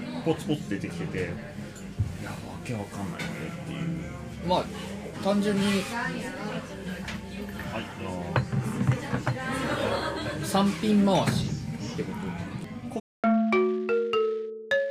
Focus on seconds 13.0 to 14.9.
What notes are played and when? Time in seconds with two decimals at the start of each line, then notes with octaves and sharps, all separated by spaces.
13.24 A3
13.53 F#4
13.89 A#4
14.13 A4
14.71 C#5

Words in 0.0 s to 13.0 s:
ポツポツ出てきてて。いやわけわかんないよねっていう。まあ単純にはい、あの三品回しってこと。